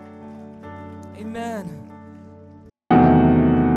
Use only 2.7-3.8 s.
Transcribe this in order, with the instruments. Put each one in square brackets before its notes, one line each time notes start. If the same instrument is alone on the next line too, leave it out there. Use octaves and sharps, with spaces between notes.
[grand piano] E2 C3 D#3 F#3 A3 F#5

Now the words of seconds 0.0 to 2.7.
Amen.